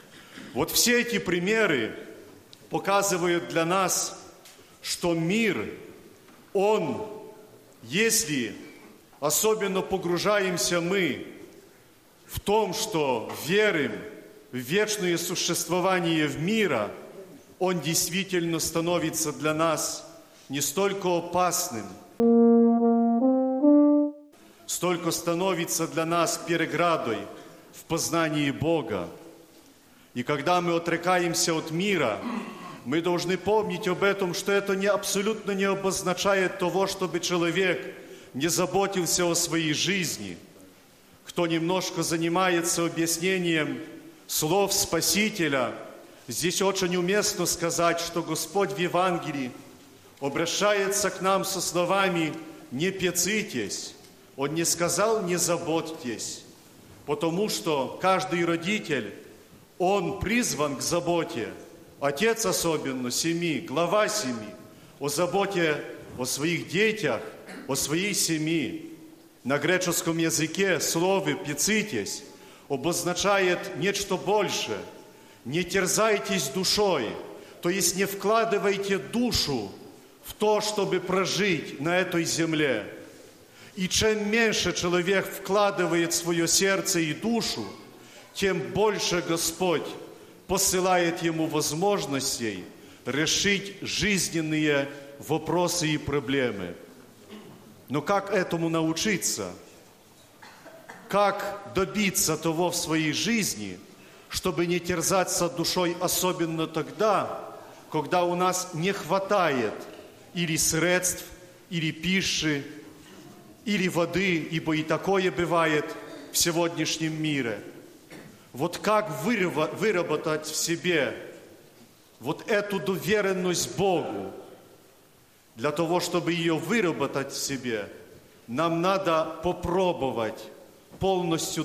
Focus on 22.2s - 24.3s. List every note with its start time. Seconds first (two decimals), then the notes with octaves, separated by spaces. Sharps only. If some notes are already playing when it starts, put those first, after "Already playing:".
Already playing: A#3
22.80 A#3
23.21 C4
23.61 D4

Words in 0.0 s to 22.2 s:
Вот все эти примеры показывают для нас, что мир, он, если особенно погружаемся мы в том, что верим в вечное существование в мира, он действительно становится для нас не столько опасным,